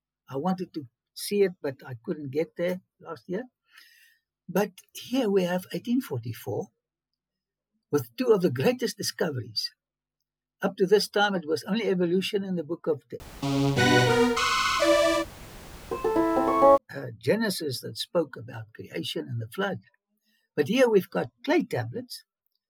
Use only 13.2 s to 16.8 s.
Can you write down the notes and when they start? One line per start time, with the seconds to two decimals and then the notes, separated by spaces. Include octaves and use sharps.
13.42 C#3
13.76 G2 B2 B4 F#5 F#6 A#6
14.06 B3 A#4
14.36 C6 C#6 D#6 E6 F#6
14.79 E4 D5
15.91 C5
16.04 A4
16.16 E4
16.36 C4
16.47 C#6
16.62 C#4